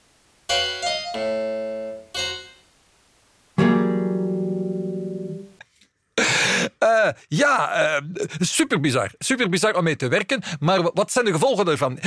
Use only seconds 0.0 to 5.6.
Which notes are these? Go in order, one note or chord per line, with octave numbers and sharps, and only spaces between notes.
F#4 B4 C#5 F5 G5
D#5 F5
A2
F#4 C5 A#5
E3 F#3 G3 A#3 G#4